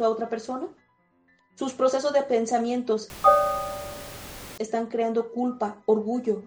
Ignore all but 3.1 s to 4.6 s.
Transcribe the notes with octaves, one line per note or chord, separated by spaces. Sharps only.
C#5 D5 E5 G5 D#6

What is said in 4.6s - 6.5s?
están creando culpa, orgullo,